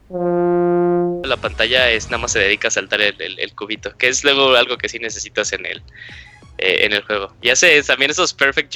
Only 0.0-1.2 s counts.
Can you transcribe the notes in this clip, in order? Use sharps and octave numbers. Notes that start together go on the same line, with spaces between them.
F3